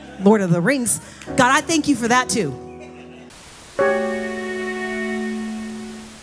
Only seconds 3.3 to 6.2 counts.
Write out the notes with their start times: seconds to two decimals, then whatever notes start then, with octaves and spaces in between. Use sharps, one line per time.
3.79 A3 F#4 G4 C#5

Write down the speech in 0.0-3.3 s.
Lord of the Rings. God, I thank you for that too.